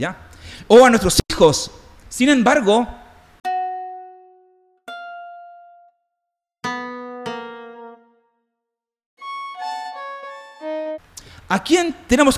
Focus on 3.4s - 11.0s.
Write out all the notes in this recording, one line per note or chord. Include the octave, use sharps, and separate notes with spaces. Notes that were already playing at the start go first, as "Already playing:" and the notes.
F#4
F5
B3
A#3
C#6
F#5 A5
C#5
A5
D#4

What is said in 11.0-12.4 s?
¿a quién tenemos